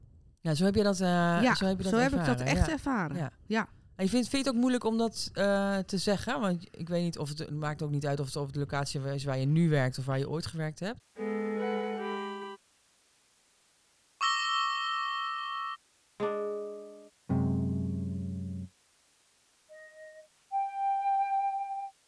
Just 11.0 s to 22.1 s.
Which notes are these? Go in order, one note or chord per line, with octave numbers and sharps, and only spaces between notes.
G#3 B3 A4
B4 F#5
G4 B5
C#6 D6 E6 A#6 G7
G#3 D4
F#2 C3 G#3
D#5
G5